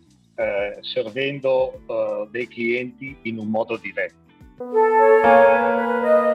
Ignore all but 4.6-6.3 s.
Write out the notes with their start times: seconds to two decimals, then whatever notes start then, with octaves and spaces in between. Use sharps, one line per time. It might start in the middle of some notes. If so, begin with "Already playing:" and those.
Already playing: B3
4.72 A4
4.97 C#5
5.23 A#3 G#5
5.50 B4
5.76 B4
6.02 D#5